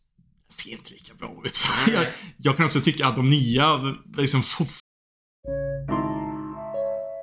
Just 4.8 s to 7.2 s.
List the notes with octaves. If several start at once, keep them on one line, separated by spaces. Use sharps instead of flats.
A1 C#3 C#5
G#1 D#4 E4 A5 A#5 C6 D6
E5
C#5